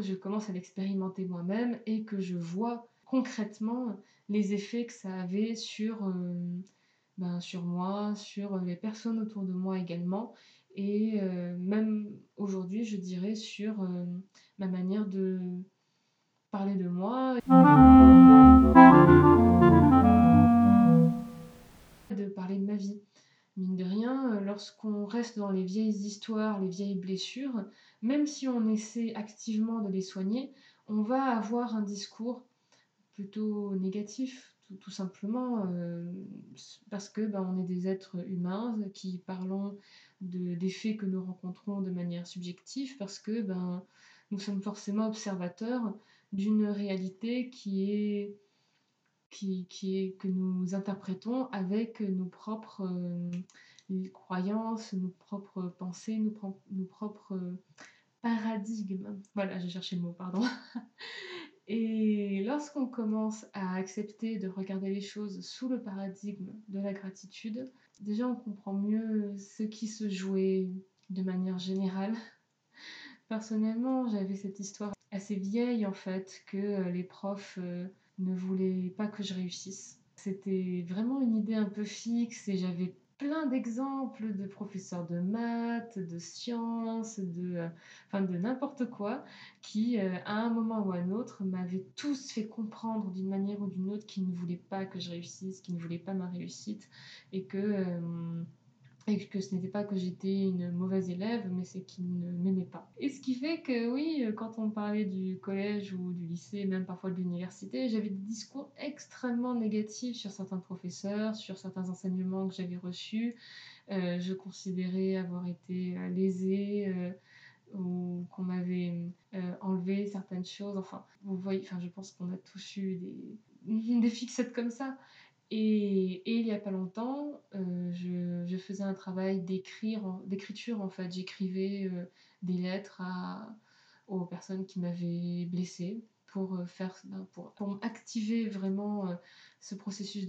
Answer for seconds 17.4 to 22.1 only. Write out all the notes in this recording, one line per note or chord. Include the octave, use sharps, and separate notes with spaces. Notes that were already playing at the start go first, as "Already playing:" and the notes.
F3 C4
D3 D4
D2 C4
D2
F3
D3
D2
D2
F3 C4 E4
D3 D4 F4
F2 D4 F4
F2 D4 F4
F3 A#3
D3 F4
F2 E4
D4
F2
C4
G3 A#3
E3
G2
G2
G3
E3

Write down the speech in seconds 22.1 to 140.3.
et de parler de ma vie. Mine de rien, lorsqu'on reste dans les vieilles histoires, les vieilles blessures, même si on essaie activement de les soigner, on va avoir un discours plutôt négatif, tout, simplement euh, parce que ben, on est des êtres humains qui parlons de, des faits que nous rencontrons de manière subjective, parce que ben, nous sommes forcément observateurs d'une réalité qui est, qui, qui, est que nous interprétons avec nos propres euh, croyances, nos propres pensées, nos, nos propres paradigmes. Voilà, j'ai cherché le mot, pardon. Et lorsqu'on commence à accepter de regarder les choses sous le paradigme de la gratitude, déjà on comprend mieux ce qui se jouait de manière générale. Personnellement, j'avais cette histoire assez vieille en fait que euh, les profs euh, ne voulaient pas que je réussisse. C'était vraiment une idée un peu fixe et j'avais plein d'exemples de professeurs de maths, de sciences, de, euh, enfin de n'importe quoi, qui, euh, à un moment ou à un autre, m'avaient tous fait comprendre d'une manière ou d'une autre qu'ils ne voulaient pas que je réussisse, qu'ils ne voulaient pas ma réussite, et que euh, et que ce n'était pas que j'étais une mauvaise élève, mais c'est qu'ils ne m'aimaient pas. Et ce qui fait que oui, quand on parlait du collège ou du lycée, même parfois de l'université, j'avais des discours extrêmement négatifs sur certains professeurs, sur certains enseignements que j'avais reçus. Euh, je considérais avoir été euh, lésée. Euh, ou qu'on m'avait enlevé certaines choses. Enfin, vous voyez, enfin, je pense qu'on a tous eu des, des fixettes comme ça. Et, il n'y a pas longtemps, euh, je, faisais un travail d'écriture en fait. J'écrivais euh, des lettres aux personnes qui m'avaient blessée pour, euh, faire, ben, pour, pour activer vraiment ce processus